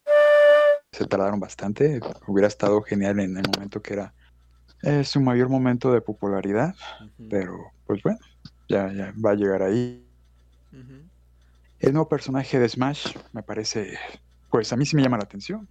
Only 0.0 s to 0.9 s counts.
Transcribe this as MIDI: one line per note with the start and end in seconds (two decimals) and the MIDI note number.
0.08 0.71 74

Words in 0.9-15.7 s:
se tardaron bastante. Hubiera estado genial en el momento que era eh, su mayor momento de popularidad, pero pues bueno, ya, ya va a llegar ahí. El nuevo personaje de Smash me parece, pues a mí sí me llama la atención.